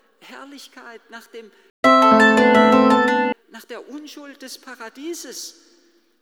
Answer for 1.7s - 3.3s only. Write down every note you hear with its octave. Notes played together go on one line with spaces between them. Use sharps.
C4 E5
A4
A3
A5
B3 D4
A3 E5
C4 A4
B3 A5
D4